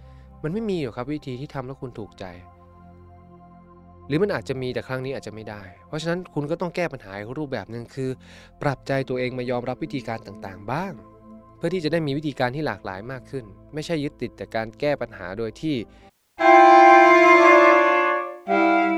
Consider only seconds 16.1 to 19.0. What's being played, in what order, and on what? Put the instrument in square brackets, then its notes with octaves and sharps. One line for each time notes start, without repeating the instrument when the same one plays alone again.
[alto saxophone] E4 [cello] F4 [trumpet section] G5
[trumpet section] D4 C#5 D5
[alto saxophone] G3 [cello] E4 [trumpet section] F5 F#5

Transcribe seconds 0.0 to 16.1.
มันไม่มีหรอกครับวิธีที่ทำแล้วคุณถูกใจหรือมันอาจจะมีแต่ครั้งนี้อาจจะไม่ได้ เพราะฉะนั้นคุณก็ต้องแก้ปัญหารูปแบบหนึ่งคือปรับใจตัวเองมายอมรับวิธีการต่าง ๆ บ้างเพื่อที่จะได้มีวิธีการที่หลากหลายมากขึ้น ไม่ใช่ยึดติดแต่การแก้ปัญหาโดยที่